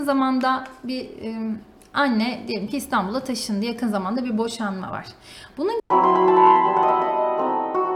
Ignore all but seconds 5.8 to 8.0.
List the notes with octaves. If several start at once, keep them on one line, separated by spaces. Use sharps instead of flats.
F#3 C4 E4 B5
C6
B5
A5
B5
C6
B5
G3 B3 E4
F#5
D#5
E5
D#5
A3 C4 D#4
F#4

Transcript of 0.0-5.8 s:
zamanda bir e, anne diyelim ki İstanbul'a taşındı. Yakın zamanda bir boşanma var. Bunun